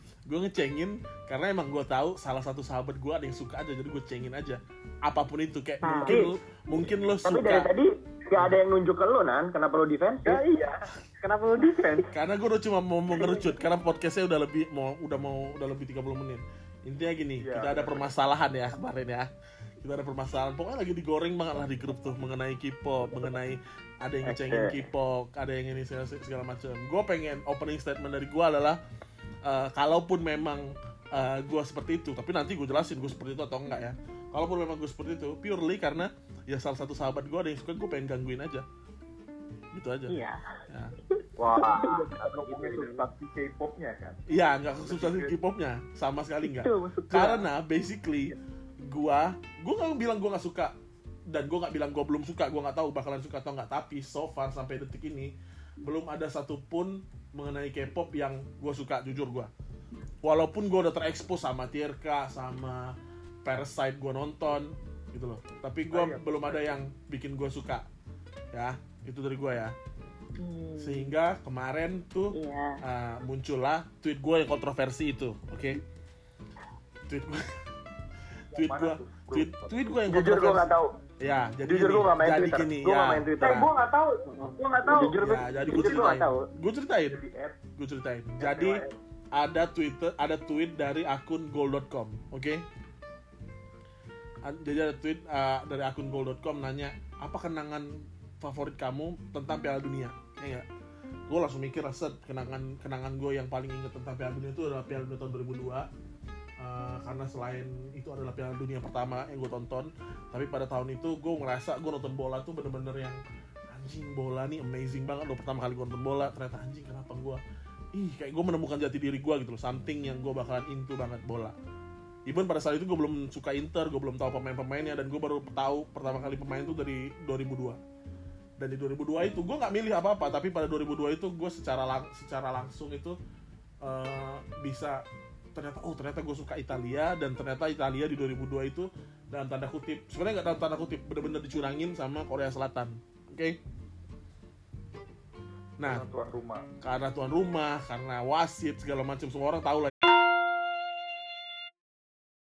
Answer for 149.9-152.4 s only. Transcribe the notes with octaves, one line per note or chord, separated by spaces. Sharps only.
F4 F5 A#5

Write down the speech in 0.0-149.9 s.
Gue ngecengin karena emang gue tahu salah satu sahabat gue ada yang suka aja, jadi gue cengin aja. Apa pun itu, kayak Nah, mungkin lo, mungkin lo Tapi dari suka. tadi gak ada yang nunjuk ke lu nan, kenapa lu defense? ya iya kenapa lu defense Karena gue udah cuma mau mau ngerucut karena podcastnya udah lebih mau udah mau udah lebih 30 menit. Intinya gini, Iya, kita ada permasalahan ya kemarin ya. Kita ada permasalahan. Pokoknya lagi digoreng banget lah di grup tuh mengenai K-pop, mengenai ada yang ngecengin. K-pop, ada yang ini segala, segala macam. Gue pengen opening statement dari gue adalah eh, kalaupun memang gue seperti itu, tapi nanti gue jelasin gue seperti itu atau enggak ya. Kalaupun memang gue seperti itu, purely karena ya salah satu sahabat gue ada yang suka, gue pengen gangguin aja. Gitu aja. Iya. Ya. Wah, ngomongin substansi K-popnya kan Iya, nggak ke substansi K-popnya sama sekali nggak. Karena basically gua, gua nggak bilang gua nggak suka dan gua nggak bilang gua belum suka, gua nggak tahu bakalan suka atau nggak. Tapi so far sampai detik ini belum ada satupun mengenai K-pop yang gua suka, jujur gua. Walaupun gua udah terekspos sama Tirka, sama Parasite gua nonton gitu loh. Tapi gua Ah, iya. belum ada yang bikin gua suka. Ya, itu dari gua ya. Hmm, Sehingga kemarin tuh Iya. uh, muncullah tweet gue yang kontroversi itu, oke? Tweet gue, tweet gue, tweet, tweet gue yang jujur kontroversi. gua gak tahu. Ya, jadi Jujur gini, gua gak main jadi Twitter. gini, Gua ya. gak main Twitter. eh gue nggak tahu gue nggak tahu Jujur Ya, jadi gue ceritain, nggak tahu. gue ceritain, gue ceritain. Jadi ada Twitter, ada tweet dari akun goal.com, oke? An- Jadi ada tweet uh, dari akun goal.com nanya apa kenangan favorit kamu tentang Piala Dunia, ya? Gue langsung mikir set kenangan kenangan gue yang paling inget tentang Piala Dunia itu adalah Piala Dunia tahun 2002 Uh, karena selain itu adalah Piala Dunia pertama yang gue tonton, tapi pada tahun itu gue ngerasa gue nonton bola tuh bener-bener yang anjing bola nih amazing banget loh pertama kali gue nonton bola ternyata anjing kenapa gue ih kayak gue menemukan jati diri gue gitu loh something yang gue bakalan into banget bola even pada saat itu gue belum suka Inter gue belum tahu pemain-pemainnya dan gue baru tahu pertama kali pemain itu dari 2002 dan di 2002 itu gue nggak milih apa-apa tapi pada 2002 itu gue secara lang secara langsung itu eh, bisa ternyata oh ternyata gue suka Italia dan ternyata Italia di 2002 itu dalam tanda kutip sebenarnya nggak dalam tanda kutip bener-bener dicurangin sama Korea Selatan oke Nah, Karena tuan rumah karena tuan rumah, karena wasit segala macam semua orang tahu lah